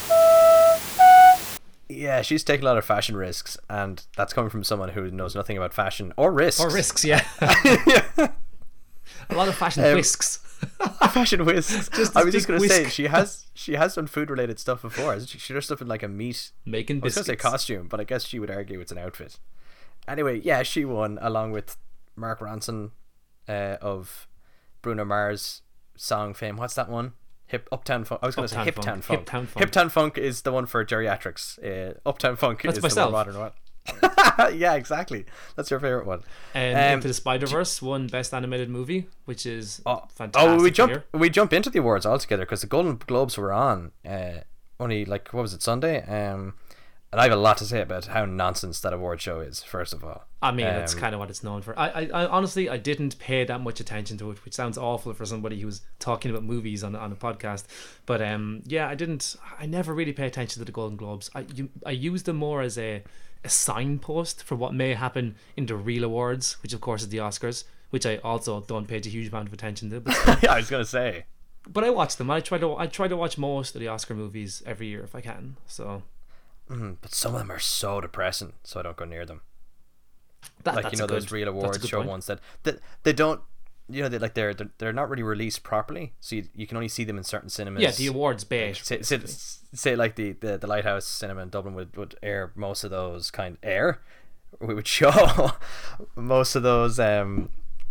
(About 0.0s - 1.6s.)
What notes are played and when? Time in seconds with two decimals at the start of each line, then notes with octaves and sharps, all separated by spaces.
0.11 E5
1.00 F#5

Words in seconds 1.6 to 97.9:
Yeah, she's taking a lot of fashion risks, and that's coming from someone who knows nothing about fashion or risks. Or risks, yeah. yeah. a lot of fashion Um, whisks. fashion whisks. Just I was just going to say she has she has done food related stuff before. She, she does stuff in like a meat. Making I was going to say costume, but I guess she would argue it's an outfit. Anyway, yeah, she won along with Mark Ronson uh, of Bruno Mars song fame. What's that one? Hip Uptown Funk. I was going to say Hiptown Funk. Hiptown Funk. Hiptown Funk is the one for geriatrics. Uh, Uptown Funk That's is myself. the modern one. yeah, exactly. That's your favorite one. And Um, Into the Spider Verse won Best Animated Movie, which is Oh, fantastic. oh, we jump we jump into the awards altogether because the Golden Globes were on uh, only like what was it Sunday, um, and I have a lot to say about how nonsense that award show is. First of all, I mean, that's Um, kind of what it's known for. I, I, I honestly, I didn't pay that much attention to it, which sounds awful for somebody who's talking about movies on on a podcast. But um, yeah, I didn't. I never really pay attention to the Golden Globes. I you, I use them more as a a signpost for what may happen in the real awards, which of course is the Oscars, which I also don't pay a huge amount of attention to. But, I was gonna say. but I watch them. I try to I try to watch most of the Oscar movies every year if I can. So Mm, but some of them are so depressing, so I don't go near them. that, like you know a good, those real awards show point. ones that, that they don't. You know, they like they're, they're they're not really released properly, so you, you can only see them in certain cinemas. Yeah, the awards bait. say, say, say like the, the, the Lighthouse Cinema in Dublin would, would air most of those kind of air we would show most of those um,